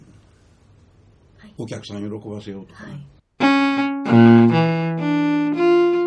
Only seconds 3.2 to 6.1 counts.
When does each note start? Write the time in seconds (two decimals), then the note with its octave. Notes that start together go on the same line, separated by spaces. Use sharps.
3.40 C#4
4.05 A#2
4.53 E3
4.99 D4
5.54 F4